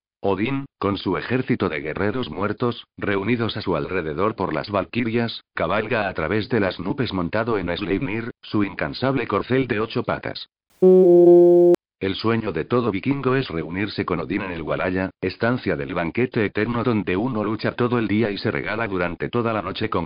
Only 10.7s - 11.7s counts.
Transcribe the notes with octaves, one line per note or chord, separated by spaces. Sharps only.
F#3
F3
F3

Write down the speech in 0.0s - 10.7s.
Odín, con su ejército de guerreros muertos, reunidos a su alrededor por las valquirias, cabalga a través de las nubes montado en Sleipnir, su incansable corcel de ocho patas.